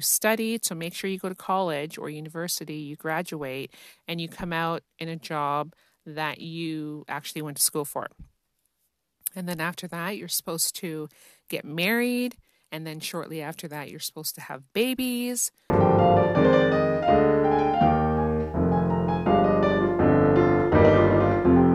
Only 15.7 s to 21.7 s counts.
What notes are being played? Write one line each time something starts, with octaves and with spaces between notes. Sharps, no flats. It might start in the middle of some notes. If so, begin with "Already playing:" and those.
Already playing: G#1 G2 D3 F3 A#3
G5
F5
D5
F2 D#3 G#3 D5
C5
D5
D#5
F5
D2 D3 G#3 D#5
G5
G#5
G5
F5
D#2 D#3 A#3 G5
G#5
F1 F2 D#3
G#5
A#5
G#5
G1 G2 F3 G#3 F5
D#5
D5
F4
G1 F2 D3 D#4
F4
G1 G2 D#3 G3 A#3 D#4
D#4
F4
D#4
F4
F1 F2 C3 F4
G4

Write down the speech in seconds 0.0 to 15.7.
studied. So make sure you go to college or university, you graduate, and you come out in a job that you actually went to school for. And then after that, you're supposed to get married. And then shortly after that, you're supposed to have babies.